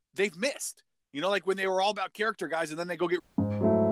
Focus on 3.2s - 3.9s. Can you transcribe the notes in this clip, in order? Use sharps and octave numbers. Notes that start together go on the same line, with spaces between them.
G#2
F#3 A3 E4